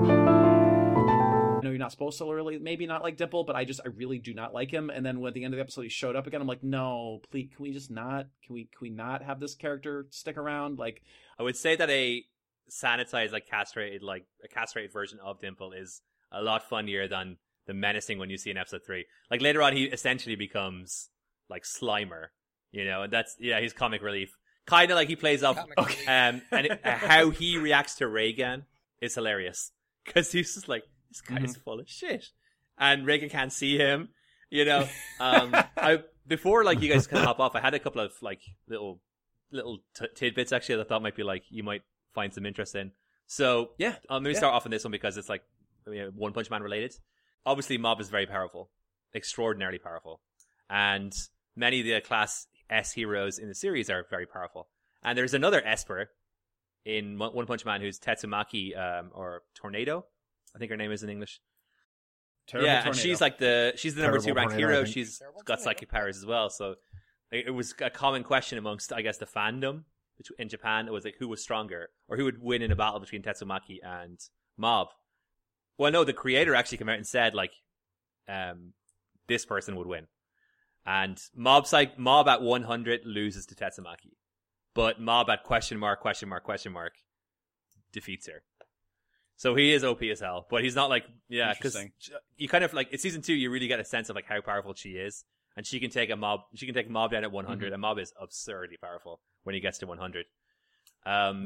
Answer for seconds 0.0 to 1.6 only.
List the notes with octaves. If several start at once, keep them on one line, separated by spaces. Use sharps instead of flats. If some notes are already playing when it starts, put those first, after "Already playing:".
Already playing: A2 F3 A3
D4 D5
E4 E5
F4 F5
B2 A3 B5
A5
G5
A4 A5